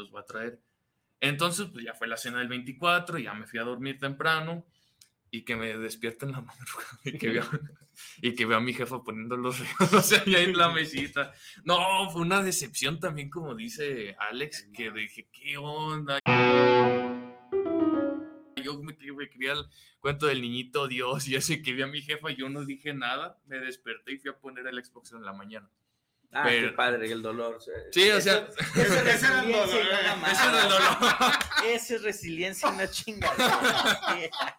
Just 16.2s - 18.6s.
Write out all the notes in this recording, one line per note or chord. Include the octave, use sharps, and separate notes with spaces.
B2 B3
C#4
B3
G4
E4
D#4
C#4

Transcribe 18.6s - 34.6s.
Yo me, me quería el cuento del niñito Dios y ese que vi a mi jefa, yo no dije nada, me desperté y fui a poner el Xbox en la mañana. Ah, Pero- qué padre, el dolor. Sí, o sea, es ese era el dolor, eh. Ese era el dolor. Esa es resiliencia y una chingada.